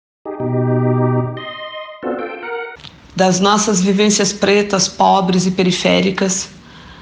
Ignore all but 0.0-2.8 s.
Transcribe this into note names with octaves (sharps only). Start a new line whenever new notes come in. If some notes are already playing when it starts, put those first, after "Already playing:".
D#4 G4 G#4
B2 D#4 G4
D#5 C6
B3 C4 D4 F4 F#4 A4
F4 A4 G5
A#4 F#5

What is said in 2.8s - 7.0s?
das nossas vivências pretas, pobres e periféricas,